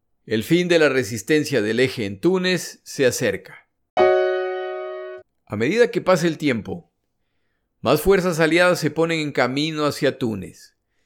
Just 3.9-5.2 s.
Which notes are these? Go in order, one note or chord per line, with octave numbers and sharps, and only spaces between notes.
F#4 C#5 D#5 F#5